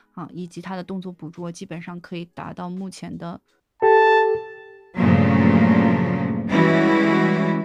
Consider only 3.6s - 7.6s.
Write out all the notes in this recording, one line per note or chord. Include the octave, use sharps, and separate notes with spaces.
G4 A4 A5
G2 A#2 C#3 F3 F#3 A3
E3 G3 G#3 C#4 E4 F#4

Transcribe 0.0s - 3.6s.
啊，以及它的动作捕捉，基本上可以达到目前的